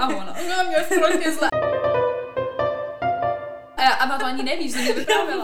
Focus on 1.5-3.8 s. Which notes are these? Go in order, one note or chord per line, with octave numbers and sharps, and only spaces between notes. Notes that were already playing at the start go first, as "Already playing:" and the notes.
D#5
D5
C5
D5
B4
C5
D5
F5
D5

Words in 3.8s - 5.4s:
A, já, a to ani neví, že jsem mě Já vyprávěla.